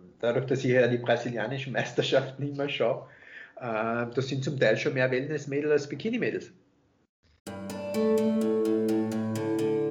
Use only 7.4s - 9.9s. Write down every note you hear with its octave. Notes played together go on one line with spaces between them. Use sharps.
G2
D4
A3
A3
A2
A2
A2
A2
D3
D3